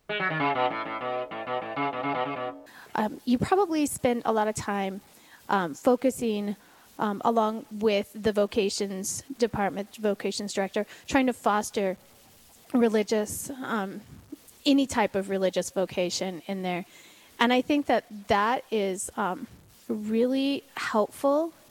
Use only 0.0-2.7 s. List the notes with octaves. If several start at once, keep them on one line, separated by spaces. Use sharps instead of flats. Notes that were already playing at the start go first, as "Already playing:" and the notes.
G#3
F#3
D#3
C#3
B2
A2
A2
B2
A2
B2
A2
C#3
B2
C#3
B2
C#3
B2